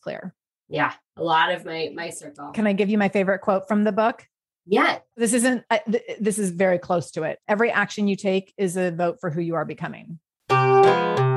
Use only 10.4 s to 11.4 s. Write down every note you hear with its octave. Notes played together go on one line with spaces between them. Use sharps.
C3 G4
F3 G#3 B3
C3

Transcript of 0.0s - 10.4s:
Clear. Yeah, a lot of my my circle. Can I give you my favorite quote from the book? Yeah. This isn't uh, th- this is very close to it. Every action you take is a vote for who you are becoming.